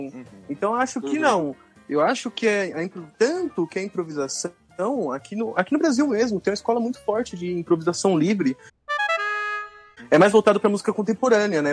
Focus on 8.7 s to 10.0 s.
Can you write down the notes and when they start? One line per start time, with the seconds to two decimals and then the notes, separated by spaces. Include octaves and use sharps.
8.89 D5
8.99 G#5
9.08 E5
9.18 G#4